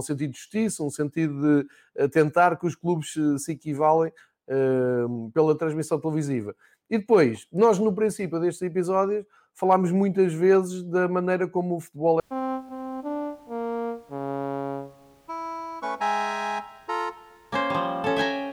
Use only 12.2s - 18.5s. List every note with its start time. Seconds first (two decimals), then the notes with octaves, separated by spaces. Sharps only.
12.31 C4
12.70 C4
13.04 D4
13.50 A#3
14.11 C#3
15.28 E4
15.82 A3 C#4 B4 C#6
16.01 G#3 E5 G5 G#5 A#5
16.89 F4 A4 A#5
17.52 A#3 C#4 C5
17.70 F3 G3
18.04 C#4 A4
18.16 E5 G5 G#5 A#5